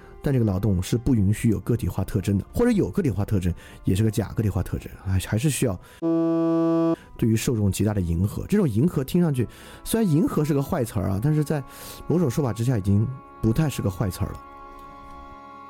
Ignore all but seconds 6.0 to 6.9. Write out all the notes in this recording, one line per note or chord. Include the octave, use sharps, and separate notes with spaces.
E3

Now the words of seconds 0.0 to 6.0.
但这个劳动是不允许有个体化特征的，或者有个体化特征也是个假个体化特征，还还是需要